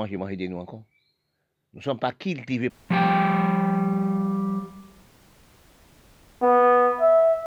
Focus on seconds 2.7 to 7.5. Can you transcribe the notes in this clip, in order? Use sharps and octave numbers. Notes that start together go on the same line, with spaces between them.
F3 G3 G5
B3
E5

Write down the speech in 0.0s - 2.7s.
mangés, mangés de nous encore. Nous ne sommes pas cultivés